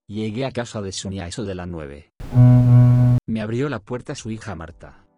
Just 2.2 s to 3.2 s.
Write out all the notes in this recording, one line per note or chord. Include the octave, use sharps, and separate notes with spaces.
B2
B2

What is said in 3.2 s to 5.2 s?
Me abrió la puerta su hija Marta.